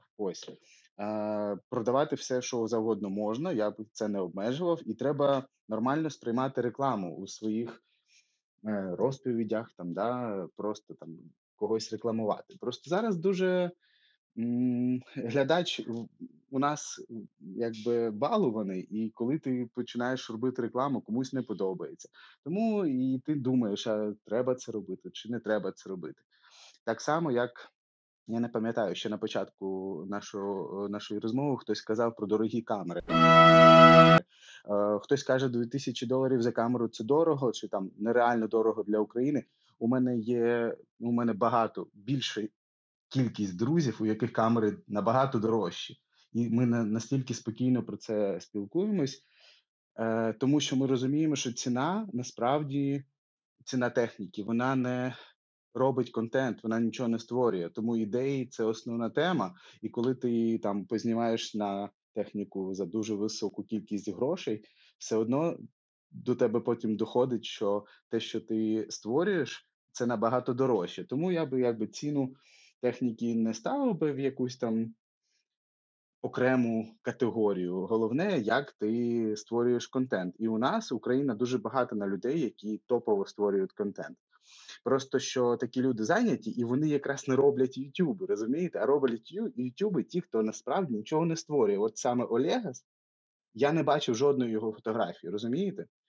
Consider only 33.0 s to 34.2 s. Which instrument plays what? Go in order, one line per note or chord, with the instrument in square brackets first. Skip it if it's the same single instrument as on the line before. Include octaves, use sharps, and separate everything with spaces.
[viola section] E3 B3 E5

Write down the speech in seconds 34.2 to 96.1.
Е, Хтось каже, 2000 доларів за камеру це дорого, чи там нереально дорого для України. У мене є у мене багато більша кількість друзів, у яких камери набагато дорожчі. І ми настільки спокійно про це спілкуємось, е, тому що ми розуміємо, що ціна насправді ціна техніки, вона не робить контент, вона нічого не створює. Тому ідеї це основна тема. І коли ти там познімаєш на техніку за дуже високу кількість грошей, все одно до тебе потім доходить, що те, що ти створюєш, це набагато дорожче. Тому я би якби ціну техніки не ставив би в якусь там окрему категорію. Головне, як ти створюєш контент. І у нас Україна дуже багато на людей, які топово створюють контент. Просто що такі люди зайняті, і вони якраз не роблять YouTube, розумієте? А роблять YouTube ті, хто насправді нічого не створює. От саме Олегас, я не бачив жодної його фотографії, розумієте?